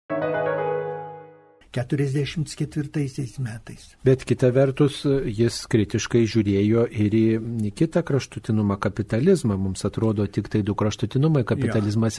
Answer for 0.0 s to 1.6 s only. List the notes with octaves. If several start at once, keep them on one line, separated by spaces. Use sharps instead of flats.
G#2 D#3 C#5 E5
B4 D#5
G#4 B4
A#4 C#5
G#4 B4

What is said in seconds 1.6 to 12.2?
44 metais. Bet kita vertus, jis kritiškai žiūrėjo ir į kitą kraštutinumą- kapitalizmą. Mums atrodo tik tai du kraštutinumai- kapitalizmas